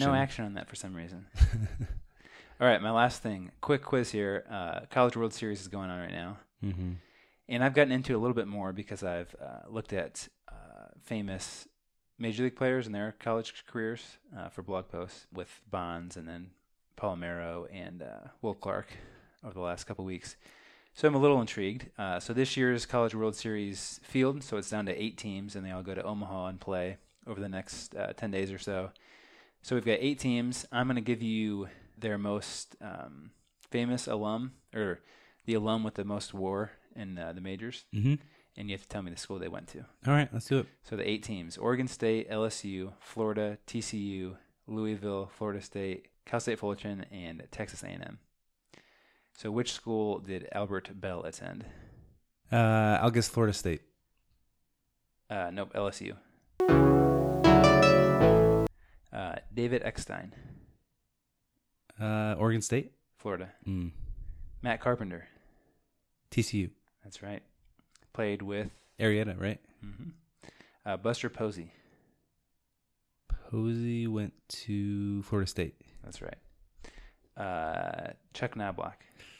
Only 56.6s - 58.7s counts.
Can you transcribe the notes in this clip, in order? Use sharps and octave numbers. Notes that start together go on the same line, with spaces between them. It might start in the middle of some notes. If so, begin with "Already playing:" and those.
Already playing: F#4
C#2 C#3 E3
D2 C#3 F#3 E4
D5
E5
A1 A2 E3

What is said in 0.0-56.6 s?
Yeah, no action on that for some reason. All right, my last thing. Quick quiz here. Uh, College World Series is going on right now. hmm And I've gotten into it a little bit more because I've uh, looked at uh, famous major league players and their college careers uh, for blog posts with Bonds and then Palmeiro and uh, Will Clark over the last couple weeks. So I'm a little intrigued. Uh, so this year's College World Series field, so it's down to eight teams, and they all go to Omaha and play over the next uh, 10 days or so. So we've got eight teams. I'm going to give you their most um, famous alum, or the alum with the most war in uh, the majors, hmm and you have to tell me the school they went to. All right, let's do it. So the eight teams: Oregon State, LSU, Florida, TCU, Louisville, Florida State, Cal State Fullerton, and Texas A&M. So which school did Albert Belle attend? Uh, I'll guess Florida State. Uh, nope, LSU.